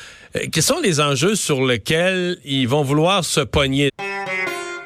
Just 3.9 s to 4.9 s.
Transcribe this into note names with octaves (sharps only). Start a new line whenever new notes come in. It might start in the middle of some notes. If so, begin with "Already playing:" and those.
G3
F#3
F4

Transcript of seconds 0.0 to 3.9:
Euh, quels sont les enjeux sur lesquels ils vont vouloir se pogner?